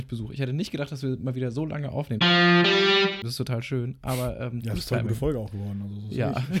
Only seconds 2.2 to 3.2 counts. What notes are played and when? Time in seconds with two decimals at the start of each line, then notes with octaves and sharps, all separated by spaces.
2.22 F3
2.65 G3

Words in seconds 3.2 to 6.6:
Das ist total schön. Aber ähm, ja, das ist eine gute Folge auch geworden. Also, ja,